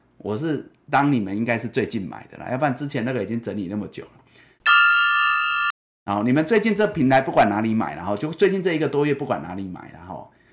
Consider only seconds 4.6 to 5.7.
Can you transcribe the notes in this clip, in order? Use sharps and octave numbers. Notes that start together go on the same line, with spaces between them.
D6 D#6 F6 A6 E7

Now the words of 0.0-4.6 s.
我是。当你们应该是最近买的啦，要不然之前那个已经整理那么久了。